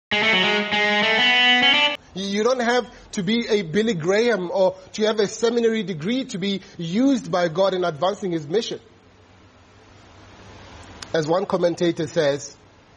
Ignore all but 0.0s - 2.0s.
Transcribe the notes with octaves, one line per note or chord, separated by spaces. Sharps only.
G#3
A3
F#3
G#3
G#3
A3
B3
C#4
D4